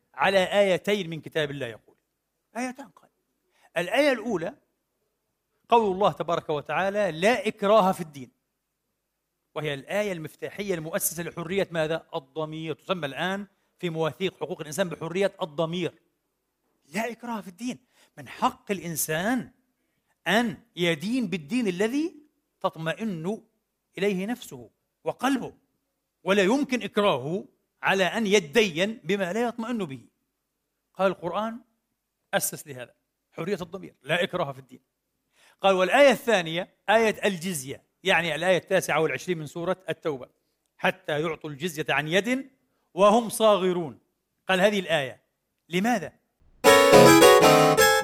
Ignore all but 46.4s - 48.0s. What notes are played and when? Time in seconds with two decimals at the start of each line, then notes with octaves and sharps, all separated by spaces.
46.64 B3 C#4 A4 A#4 C#5
46.92 C#3 F3 A#3 B3 D#4
47.06 E4 G#4 G5 G#5
47.21 F#4 G#4 A#4 B4 C#5
47.41 D3 D#3 A3 C4 D#4
47.78 A4 C5 G#5 A5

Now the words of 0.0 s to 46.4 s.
على آيتين من كتاب الله يقول. آيتان قال. الآية الأولى قول الله تبارك وتعالى لا إكراه في الدين. وهي الآية المفتاحية المؤسسة لحرية ماذا؟ الضمير. تسمى الآن في مواثيق حقوق الإنسان بحرية الضمير. لا إكراه في الدين. من حق الإنسان أن يدين بالدين الذي تطمئن إليه نفسه وقلبه ولا يمكن إكراهه على أن يتدين بما لا يطمئن به. قال القرآن أسس لهذا. حرية الضمير. لا إكراه في الدين. قال والآية الثانية آية الجزية. يعني الآية التاسعة والعشرين من سورة التوبة. حتى يعطوا الجزية عن يد وهم صاغرون. قال هذه الآية. لماذا؟